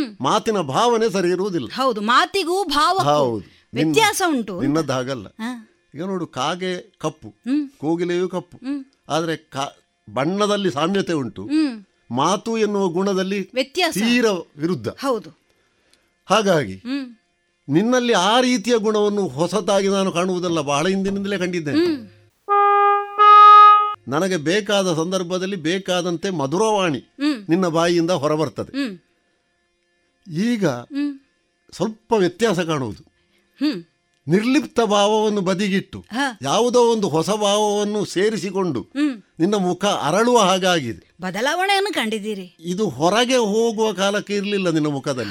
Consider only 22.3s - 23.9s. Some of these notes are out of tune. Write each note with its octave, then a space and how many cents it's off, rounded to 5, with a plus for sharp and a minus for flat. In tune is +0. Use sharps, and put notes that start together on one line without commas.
G#4 -40
G#4 +10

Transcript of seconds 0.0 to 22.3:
ಮಾತಿನ ಭಾವನೆ ಸರಿ ಇರುವುದಿಲ್ಲ. ಹೌದು ಮಾತಿಗೂ ಭಾವ ಹೌದು. ವ್ಯತ್ಯಾಸ ಉಂಟು. ನಿನ್ನದ್ದು ಹಾಗಲ್ಲ. ಹ. ಈಗ ನೋಡು ಕಾಗೆ ಕಪ್ಪು ಕೋಗಿಲೆಯು ಕಪ್ಪು. ಆದರೆ ಬಣ್ಣದಲ್ಲಿ ಸಾಮ್ಯತೆ ಉಂಟು. ಮಾತು ಎನ್ನುವ ಗುಣದಲ್ಲಿ ವ್ಯತ್ಯಾಸ. ತೀರ ವಿರುದ್ಧ. ಹೌದು. ಹಾಗಾಗಿ ನಿನ್ನಲ್ಲಿ ಆ ರೀತಿಯ ಗುಣವನ್ನು ಹೊಸತಾಗಿ ನಾನು ಕಾಣುವುದಲ್ಲ ಬಹಳ ಹಿಂದಿನಿಂದಲೇ ಕಂಡಿದ್ದೇನೆ.